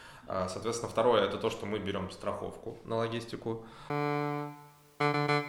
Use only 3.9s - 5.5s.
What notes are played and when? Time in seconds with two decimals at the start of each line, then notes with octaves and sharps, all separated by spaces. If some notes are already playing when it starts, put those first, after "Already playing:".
Already playing: D3
5.00 D3
5.14 D3
5.28 D3